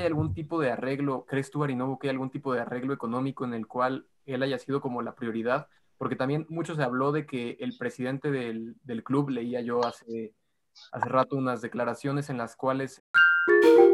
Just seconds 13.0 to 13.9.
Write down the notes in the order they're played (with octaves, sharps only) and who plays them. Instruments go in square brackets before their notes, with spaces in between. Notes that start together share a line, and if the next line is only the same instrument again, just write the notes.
[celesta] F6 G6 F7
F4 G#4 A6
[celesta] E4 [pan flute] A#4
[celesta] F4 G4 G5